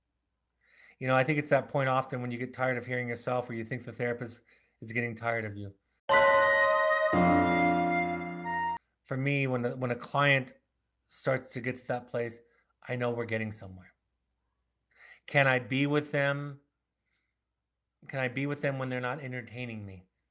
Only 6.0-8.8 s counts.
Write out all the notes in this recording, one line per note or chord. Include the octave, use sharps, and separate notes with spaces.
C#5 D#5 A5 C6 F#6 B6
F2 D4 F5
A#5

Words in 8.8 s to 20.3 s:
For me, when, when a client starts to get to that place, I know we're getting somewhere. Can I be with them? Can I be with them when they're not entertaining me?